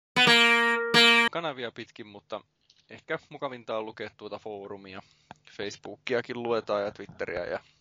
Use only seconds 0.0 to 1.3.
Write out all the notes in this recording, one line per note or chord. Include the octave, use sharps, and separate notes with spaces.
B3
A#3
A#3